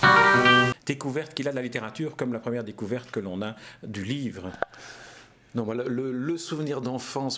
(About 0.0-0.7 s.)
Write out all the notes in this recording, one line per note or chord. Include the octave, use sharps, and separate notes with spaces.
G3 F#4
A#4
G4
B2
G4